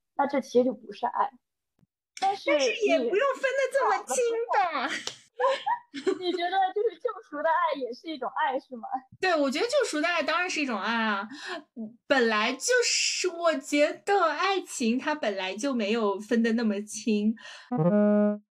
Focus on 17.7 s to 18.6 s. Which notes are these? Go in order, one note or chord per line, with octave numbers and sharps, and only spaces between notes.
B3
D#3
F3
G#3